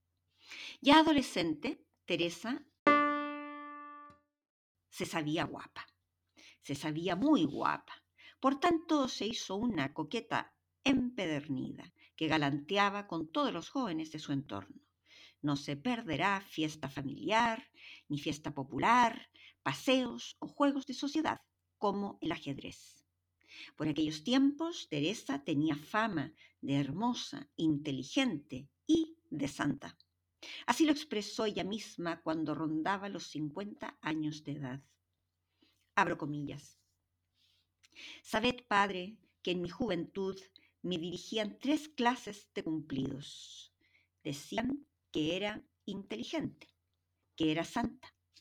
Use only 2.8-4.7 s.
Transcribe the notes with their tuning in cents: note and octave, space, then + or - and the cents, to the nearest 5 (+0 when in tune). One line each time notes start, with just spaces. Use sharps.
D4 -10